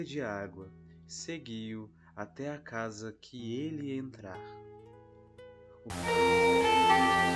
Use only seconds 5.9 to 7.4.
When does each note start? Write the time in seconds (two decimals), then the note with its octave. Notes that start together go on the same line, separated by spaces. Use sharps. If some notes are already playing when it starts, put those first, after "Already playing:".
Already playing: F2
6.04 A#4
6.62 F2 A4
6.90 G4